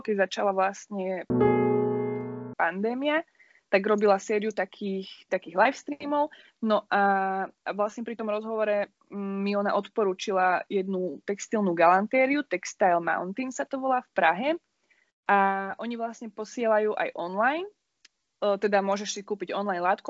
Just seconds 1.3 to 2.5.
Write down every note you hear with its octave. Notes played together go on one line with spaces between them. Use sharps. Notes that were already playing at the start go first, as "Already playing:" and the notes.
Already playing: B2 F#3 A3
G#4